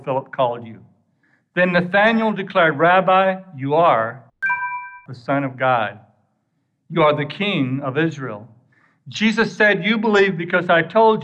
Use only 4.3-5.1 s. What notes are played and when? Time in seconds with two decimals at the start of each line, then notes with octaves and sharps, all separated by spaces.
4.43 G6
4.46 D7
4.49 B5